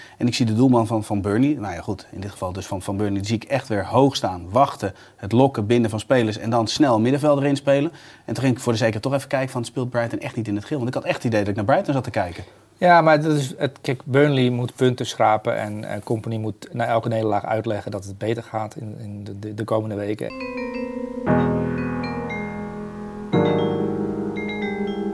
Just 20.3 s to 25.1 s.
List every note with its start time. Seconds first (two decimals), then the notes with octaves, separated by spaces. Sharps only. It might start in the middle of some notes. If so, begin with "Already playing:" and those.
Already playing: C4 C5
20.40 B3 B4
20.57 A#3 A#4
20.74 C4 C5
21.26 E2 B2 G#3
21.78 B3 B4
22.03 A#3 A#4
22.30 G#3 G#4
23.33 G#2 D#3 F#3 G#3 A#3 D4 G#4
23.45 G3 G4
23.58 E4
23.71 E4
24.36 G#3 G#4
24.48 G#3 G#4
24.62 G3 G4
24.87 E4